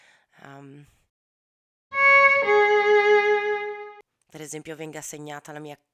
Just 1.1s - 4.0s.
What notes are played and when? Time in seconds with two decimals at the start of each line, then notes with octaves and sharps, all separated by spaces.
1.94 C#5
2.45 G#4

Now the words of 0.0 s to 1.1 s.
um,